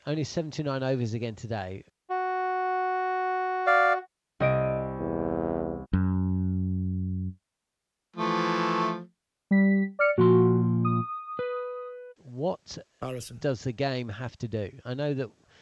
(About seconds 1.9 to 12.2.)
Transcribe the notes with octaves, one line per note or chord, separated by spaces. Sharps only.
F#4
D5 F5
C2 D#5 D7
E2
F#2
E3 F3 A3
G3 B6
D5 F6 C#7
A#2 F3 F#4 C6
D#6
B4